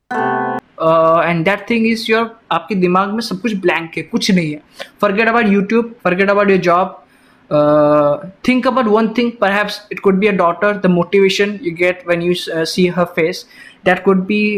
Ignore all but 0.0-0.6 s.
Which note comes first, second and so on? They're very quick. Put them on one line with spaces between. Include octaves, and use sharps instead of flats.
B3 A3 C3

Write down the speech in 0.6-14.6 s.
and that thing is your आपके दिमाग में सब कुछ ब्लैंक है, कुछ नहीं है। Forget about YouTube forget about your job think about one thing perhaps it could be a daughter the motivation you get when you see her face that could be